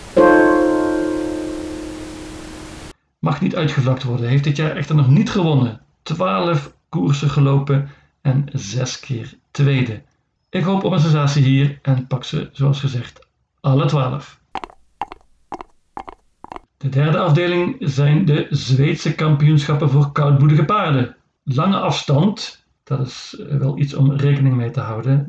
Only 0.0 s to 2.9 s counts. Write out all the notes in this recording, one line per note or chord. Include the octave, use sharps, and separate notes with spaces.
D#4 F4 A4 C5 C#5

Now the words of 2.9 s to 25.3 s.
mag niet uitgevlakt worden. Heeft dit jaar echter nog niet gewonnen. 12 koersen gelopen en 6 keer tweede. Ik hoop op een sensatie hier en pak ze, zoals gezegd, alle 12. De derde afdeling zijn de Zweedse kampioenschappen voor koudbloedige paarden. Lange afstand, dat is eh, wel iets om rekening mee te houden.